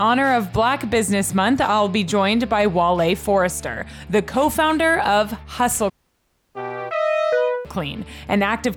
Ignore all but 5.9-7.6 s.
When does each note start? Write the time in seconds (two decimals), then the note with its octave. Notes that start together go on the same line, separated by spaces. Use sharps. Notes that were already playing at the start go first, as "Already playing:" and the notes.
6.56 B2 G4
6.91 D#5 E5
7.32 B4